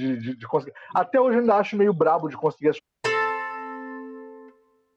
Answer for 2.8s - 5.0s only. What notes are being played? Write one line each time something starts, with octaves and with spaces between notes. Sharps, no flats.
C4 A4 A5